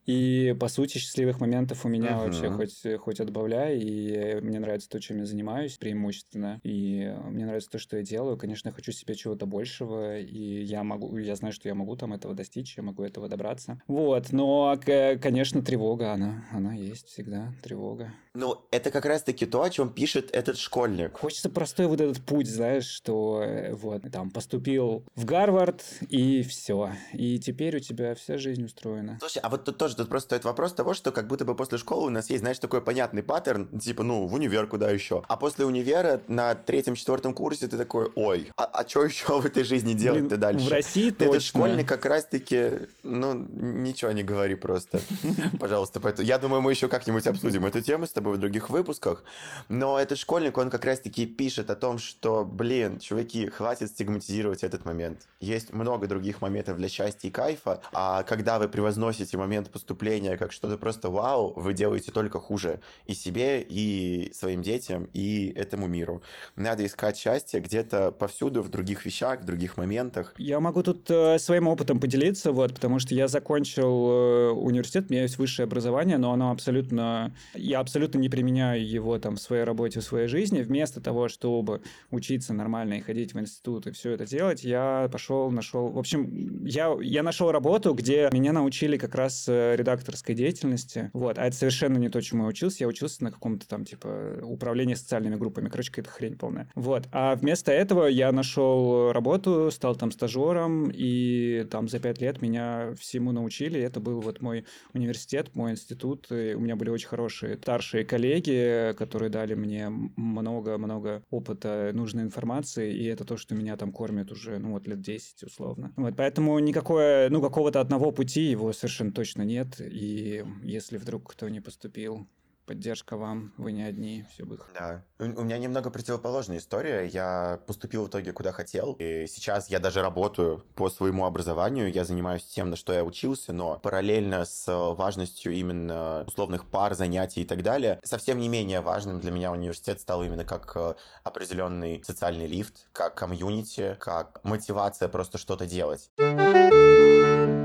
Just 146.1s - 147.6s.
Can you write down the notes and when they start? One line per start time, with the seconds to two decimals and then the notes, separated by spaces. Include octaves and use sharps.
146.19 D3 A4
146.37 G4
146.45 G3
146.54 F#4
146.71 D2 A4
146.96 D2
147.22 D3
147.47 A3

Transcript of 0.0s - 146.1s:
И, по сути, счастливых моментов у меня Мгм. вообще хоть, хоть отбавляй. И мне нравится то, чем я занимаюсь преимущественно. И мне нравится то, что я делаю. Конечно, я хочу себе чего-то большего. И я могу, я знаю, что я могу там этого достичь, я могу этого добраться. Вот, но, конечно, тревога, она, она есть всегда, тревога. Ну, это как раз-таки то, о чем пишет этот школьник. Хочется простой вот этот путь, знаешь, что э, вот там поступил в Гарвард и все. И теперь у тебя вся жизнь устроена. Слушай, а вот тут тоже тут просто стоит вопрос того, что как будто бы после школы у нас есть, знаешь, такой понятный паттерн, типа, ну, в универ куда еще. А после универа на третьем-четвертом курсе ты такой, ой, а, что еще в этой жизни делать-то дальше? В России Ты точно. этот школьник как раз-таки, ну, ничего не говори просто, пожалуйста. Поэтому я думаю, мы еще как-нибудь обсудим эту тему с тобой в других выпусках. Но этот школьник, он как раз-таки пишет о том, что, блин, чуваки, хватит стигматизировать этот момент. Есть много других моментов для счастья и кайфа, а когда вы превозносите момент поступления как что-то просто вау, вы делаете только хуже и себе, и своим детям, и этому миру. Надо искать счастье где-то повсюду, в других вещах, в других моментах. Я могу тут э, своим опытом поделиться, вот, потому что я закончил э, университет, у меня есть высшее образование, но оно абсолютно... Я абсолютно не применяю его там в своей работе, в своей жизни. Вместо того, чтобы учиться нормально и ходить в институт и все это делать, я пошел, нашел... В общем, я, я нашел работу, где меня научили как раз э, редакторской деятельности, вот, а это совершенно не то, чему я учился. Я учился на каком-то там, типа, управлении социальными группами. Короче, какая-то хрень полная. Вот. А вместо этого я нашел работу, стал там стажером, и там за пять лет меня всему научили. Это был вот мой университет, мой институт. И у меня были очень хорошие старшие коллеги, которые дали мне много-много опыта, нужной информации, и это то, что меня там кормит уже, ну, вот лет 10 условно. Вот, поэтому никакое, ну, какого-то одного пути его совершенно точно нет. И если вдруг кто не поступил поддержка вам, вы не одни, все будет. Да. У, у меня немного противоположная история. Я поступил в итоге куда хотел, и сейчас я даже работаю по своему образованию, я занимаюсь тем, на что я учился, но параллельно с важностью именно условных пар, занятий и так далее, совсем не менее важным для меня университет стал именно как э, определенный социальный лифт, как комьюнити, как мотивация просто что-то делать.